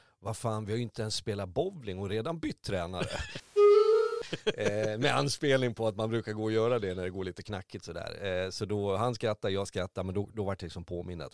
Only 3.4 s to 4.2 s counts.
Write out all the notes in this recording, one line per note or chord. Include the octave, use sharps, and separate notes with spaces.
G#4
G#4
A4
A#4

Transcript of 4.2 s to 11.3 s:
eh, med anspelning på att man brukar gå och göra det när det går lite knackigt sådär. Eh, så då, han skrattar, jag skrattar, men då, då var det liksom påminnet att